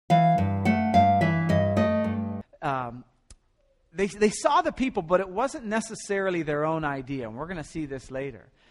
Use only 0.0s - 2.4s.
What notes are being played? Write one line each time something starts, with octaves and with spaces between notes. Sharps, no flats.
E3 F5
G2
A3 F#5
G2 F5
E3 E5
G2 D#5
A3 D#5
G2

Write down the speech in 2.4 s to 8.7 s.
um, they, they saw the people, but it wasn't necessarily their own idea. And we're going to see this later.